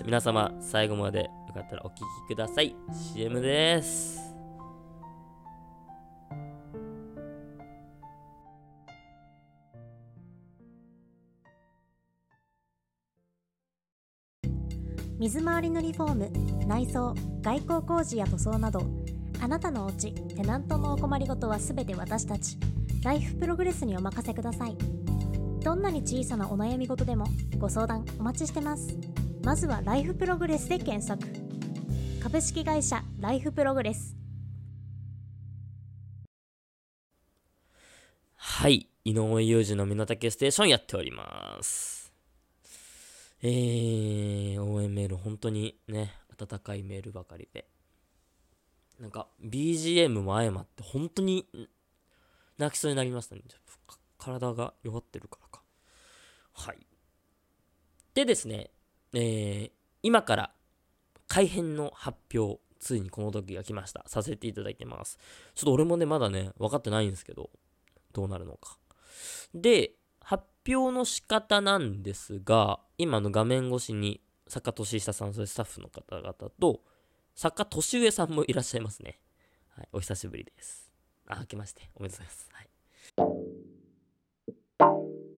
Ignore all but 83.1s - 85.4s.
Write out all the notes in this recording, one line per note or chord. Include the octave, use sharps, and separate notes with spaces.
G1 F2 D3
D#3 G3 D4 F4 A#4